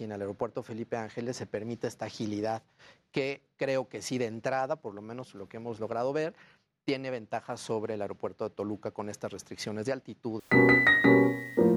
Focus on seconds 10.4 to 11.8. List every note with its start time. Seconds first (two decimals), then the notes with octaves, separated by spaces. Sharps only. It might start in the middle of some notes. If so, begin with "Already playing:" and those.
10.51 B2 G3 A#3 C#4 B6
10.69 B6
10.87 A#6
11.04 B2 G3 A#3 C#4 B6
11.57 A2 F3 A#3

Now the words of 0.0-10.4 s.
en el aeropuerto Felipe Ángeles se permite esta agilidad que creo que sí de entrada, por lo menos lo que hemos logrado ver, tiene ventajas sobre el aeropuerto de Toluca con estas restricciones de altitud,